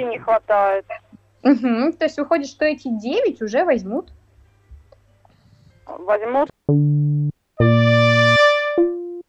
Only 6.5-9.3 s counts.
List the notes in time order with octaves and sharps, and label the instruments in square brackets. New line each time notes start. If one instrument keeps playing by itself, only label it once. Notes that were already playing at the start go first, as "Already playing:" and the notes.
[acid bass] D3
[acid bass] A#2 [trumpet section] D5
[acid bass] F4